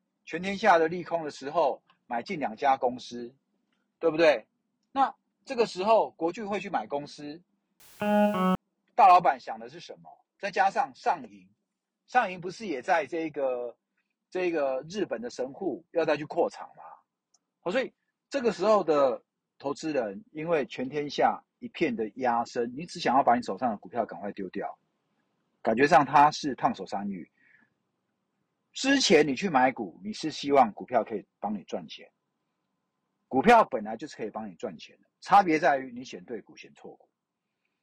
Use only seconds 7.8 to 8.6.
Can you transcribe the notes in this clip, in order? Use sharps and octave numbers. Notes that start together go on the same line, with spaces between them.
G#3
F#3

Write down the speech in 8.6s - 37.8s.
大老板想的是什么？再加上上银。上银不是也在这个这个日本的神户要再去扩厂吗？好，所以这个时候的投资人，因为全天下一片的压升，你只想要把你手上的股票赶快丢掉，感觉上他是烫手山芋。之前你去买股，你是希望股票可以帮你赚钱，股票本来就是可以帮你赚钱的，差别在于你选对股选错股。